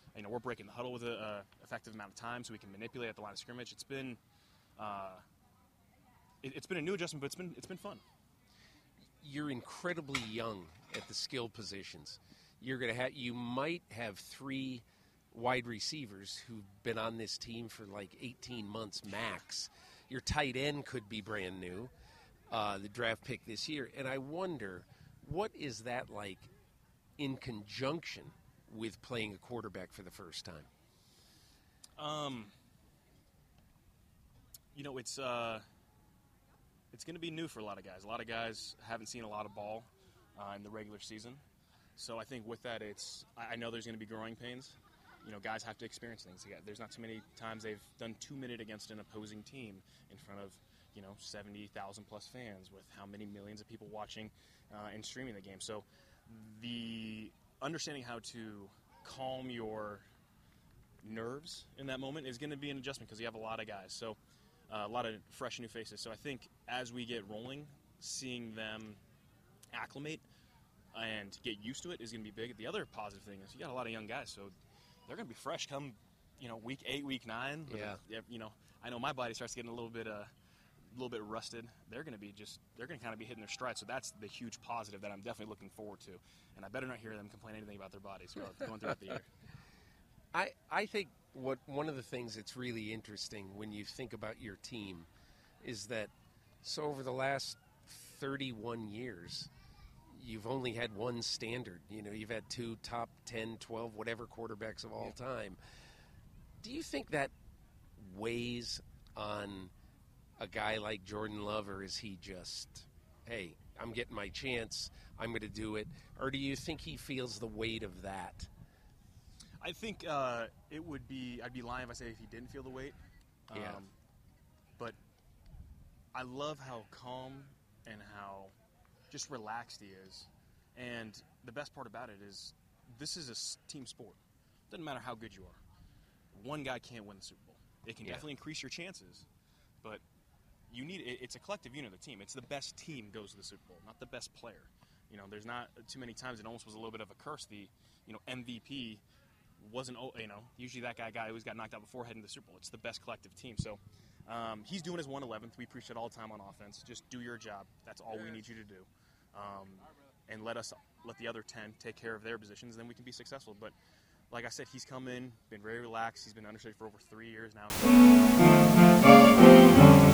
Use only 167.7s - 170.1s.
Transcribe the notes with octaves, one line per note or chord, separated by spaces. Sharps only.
A3 B3 C#4
D#3 F3 A3
F3 A3
C#3 G#3 A#3 C#5 D5 F5
F3 A3 B3 C4 G4
F2 D3 G3 C#4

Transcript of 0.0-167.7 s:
you know we're breaking the huddle with an effective amount of time, so we can manipulate at the line of scrimmage. It's been uh, it, has been a new adjustment, but it's been it's been fun. You're incredibly young at the skill positions. You're gonna have you might have three wide receivers who've been on this team for like 18 months max. Your tight end could be brand new, uh, the draft pick this year, and I wonder what is that like in conjunction with playing a quarterback for the first time. Um, you know, it's uh, it's going to be new for a lot of guys. A lot of guys haven't seen a lot of ball uh, in the regular season, so I think with that, it's I know there's going to be growing pains. You know, guys have to experience things. There's not too many times they've done two minute against an opposing team in front of you know 70,000 plus fans with how many millions of people watching uh, and streaming the game. So the understanding how to calm your nerves in that moment is going to be an adjustment because you have a lot of guys. So a lot of fresh new faces. So I think as we get rolling, seeing them acclimate and get used to it is going to be big. The other positive thing is you got a lot of young guys, so they're going to be fresh come you know week eight, week nine. Yeah. You know, I know my body starts getting a little bit uh, a little bit rusted. They're going to be just they're going to kind of be hitting their stride. So that's the huge positive that I'm definitely looking forward to. And I better not hear them complain anything about their bodies going throughout the year. I I think what one of the things that's really interesting when you think about your team is that so over the last 31 years you've only had one standard you know you've had two top 10 12 whatever quarterbacks of all yeah. time do you think that weighs on a guy like Jordan Love, or is he just, hey, I'm getting my chance, I'm going to do it? Or do you think he feels the weight of that? I think uh, it would be, I'd be lying if I say if he didn't feel the weight. Yeah. Um, but I love how calm and how just relaxed he is. And the best part about it is this is a team sport. Doesn't matter how good you are. One guy can't win the Super Bowl. It can yeah. definitely increase your chances, but you need it's a collective unit of the team. It's the best team goes to the Super Bowl, not the best player. You know, there's not too many times it almost was a little bit of a curse. The you know MVP wasn't you know usually that guy guy always got knocked out before heading to the Super Bowl. It's the best collective team. So um, he's doing his 111th. We preach it all the time on offense. Just do your job. That's all we need you to do. Um, and let us let the other 10 take care of their positions. Then we can be successful. But like I said, he's come in, been very relaxed. He's been understudy for over three years now.